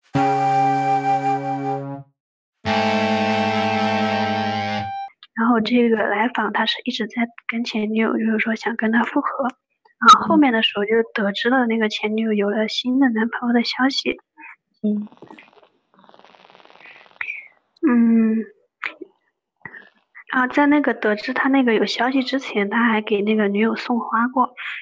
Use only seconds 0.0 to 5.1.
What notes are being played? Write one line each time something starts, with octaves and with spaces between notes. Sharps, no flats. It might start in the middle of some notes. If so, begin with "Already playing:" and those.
C#3 G5
G#2 A3 G5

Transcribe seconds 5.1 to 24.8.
然后这个来访他是一直在跟前女友，就是说想跟他复合。然后后面的时候就得知了那个前女友有了新的男朋友的消息。嗯嗯，啊，在那个得知他那个有消息之前，他还给那个女友送花过。